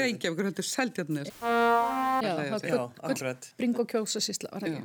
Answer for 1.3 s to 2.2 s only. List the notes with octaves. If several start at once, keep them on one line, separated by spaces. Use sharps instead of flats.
A#3
C4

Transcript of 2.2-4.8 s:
já, ætla ég að það. Já, akkurat. Bring og kjósa sísla, var það Já.